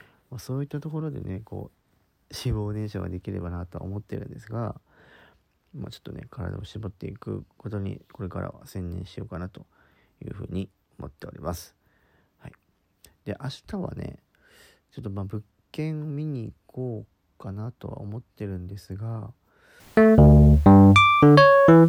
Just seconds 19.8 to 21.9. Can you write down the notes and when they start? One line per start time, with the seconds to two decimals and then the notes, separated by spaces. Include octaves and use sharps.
19.97 A3
20.18 D2
20.66 G2
20.96 D6
21.23 D3
21.37 C#5
21.68 E3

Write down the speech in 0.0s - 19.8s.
まあ、そういったところでねこう脂肪燃焼ができればなとは思ってるんですが、まあ、ちょっとね体を絞っていくことにこれからは専念しようかなというふうに思っております。はい、で明日はねちょっとまあ見見に行こうかなとは思ってるんですが